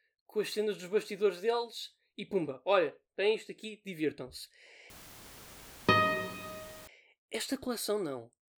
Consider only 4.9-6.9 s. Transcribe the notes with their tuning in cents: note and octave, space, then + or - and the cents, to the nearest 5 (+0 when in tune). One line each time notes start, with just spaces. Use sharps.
D#5 +10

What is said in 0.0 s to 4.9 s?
com as cenas dos bastidores deles e pumba, olha, tem isto aqui, divirtam-se.